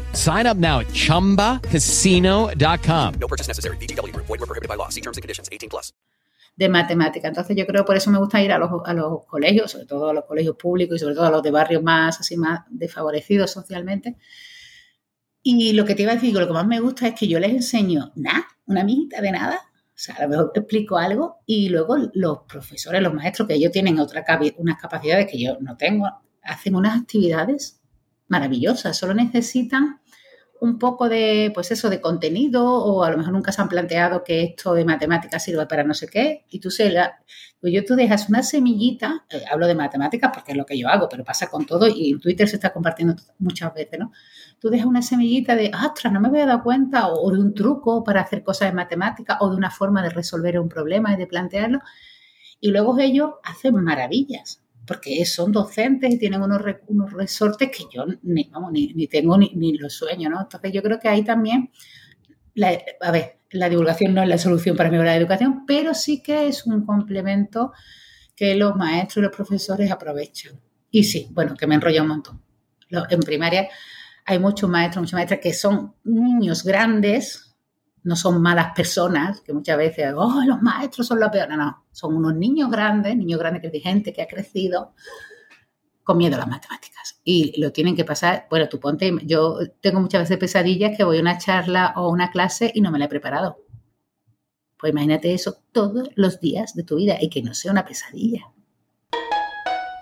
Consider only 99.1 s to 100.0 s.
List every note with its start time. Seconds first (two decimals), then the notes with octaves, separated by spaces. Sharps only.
99.13 A#4
99.31 G#5
99.66 F#5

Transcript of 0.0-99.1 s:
Sign up now at ChumbaCasino.com. No purchase necessary. BGW. Void were prohibited by law. See terms and conditions. 18 plus. De matemática. Entonces yo creo por eso me gusta ir a los, a los colegios, sobre todo a los colegios públicos y sobre todo a los de barrios más así más desfavorecidos socialmente. Y lo que te iba a decir, lo que más me gusta es que yo les enseño nada, una mijita de nada, o sea, a lo mejor explico algo y luego los profesores, los maestros, que ellos tienen otra, unas capacidades que yo no tengo, hacen unas actividades maravillosas. Solo necesitan un poco de, pues eso, de contenido o a lo mejor nunca se han planteado que esto de matemáticas sirva para no sé qué y tú se la, pues yo tú dejas una semillita, eh, hablo de matemáticas porque es lo que yo hago, pero pasa con todo y Twitter se está compartiendo muchas veces, ¿no? tú dejas una semillita de, ostras, no me había dado cuenta, o de un truco para hacer cosas de matemática, o de una forma de resolver un problema y de plantearlo, y luego ellos hacen maravillas, porque son docentes y tienen unos, unos resortes que yo ni, ni, tengo ni, ni los sueño, ¿no? Entonces yo creo que ahí también, a ver, la divulgación no es la solución para mejorar la educación, pero sí que es un complemento que los maestros y los profesores aprovechan. Y sí, bueno, que me enrolla un montón. En primaria hay muchos maestros, muchas maestras que son niños grandes, no son malas personas, que muchas veces, oh, los maestros son los peores. No, no, son unos niños grandes, niños grandes que es gente que ha crecido con miedo a las matemáticas. Y lo tienen que pasar, bueno, tú ponte, yo tengo muchas veces pesadillas que voy a una charla o una clase y no me la he preparado. Pues imagínate eso todos los días de tu vida y que no sea una pesadilla,